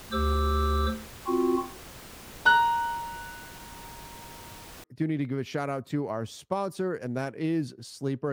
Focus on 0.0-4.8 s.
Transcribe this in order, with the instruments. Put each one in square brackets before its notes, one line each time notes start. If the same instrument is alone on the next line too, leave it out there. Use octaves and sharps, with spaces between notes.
[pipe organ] D2 G4 C5 D6 E6
C4 F4 F#4
[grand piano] A#5 F#6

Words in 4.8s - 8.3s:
I do need to give a shout out to our sponsor, and that is Sleeper.